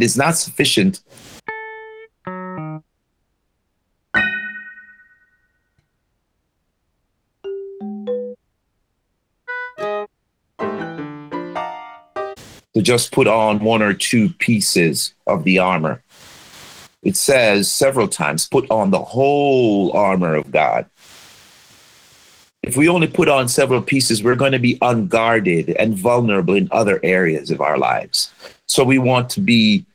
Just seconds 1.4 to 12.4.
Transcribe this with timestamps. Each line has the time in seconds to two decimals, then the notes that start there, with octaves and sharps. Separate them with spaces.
1.48 A4
2.27 F#3
2.57 D#3
4.14 F#6 A#6 D#7
7.44 G4
7.81 G#3
8.07 B4
9.48 B4
9.78 G#3 G#4 D#5 E5
10.59 G#2 G3 A3 G4 E5 C6
10.78 E3 G5 F#6
10.98 D3
11.32 F3 D4 B5
11.55 D#5 F5 F#5 A5 A#5 D6
12.16 G4 D#5 D6